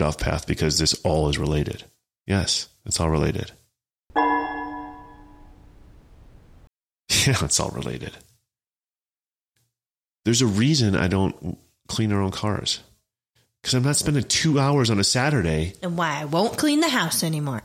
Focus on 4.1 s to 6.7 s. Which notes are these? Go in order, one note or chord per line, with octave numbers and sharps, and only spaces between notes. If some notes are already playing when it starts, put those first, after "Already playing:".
D4 D#5 F#5 B5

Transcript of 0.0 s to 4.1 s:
off path because this all is related. Yes, it's all related.